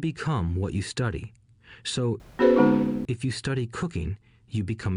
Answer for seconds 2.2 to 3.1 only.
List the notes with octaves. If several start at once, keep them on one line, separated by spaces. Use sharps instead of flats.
B3 C#4 F#4 G#4 B4 C5
D3 G#3 B3 C4 D#4